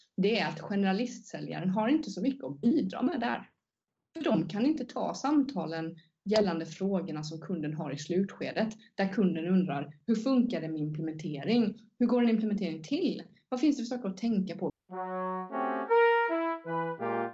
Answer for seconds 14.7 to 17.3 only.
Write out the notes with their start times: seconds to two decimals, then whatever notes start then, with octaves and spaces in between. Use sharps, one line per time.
14.91 F#3
15.50 A3 C4 C#4 F#4 G4
15.88 A#4
16.29 E4
16.66 E3 B4
16.99 A#2 G#3 F4 G4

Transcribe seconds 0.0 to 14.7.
det är att generalistsäljaren har inte så mycket att bidra med där. För de kan inte ta samtalen gällande frågorna som kunden har i slutskedet, där kunden undrar hur funkar det med implementering? Hur går en implementering till? Vad finns det för saker att tänka på?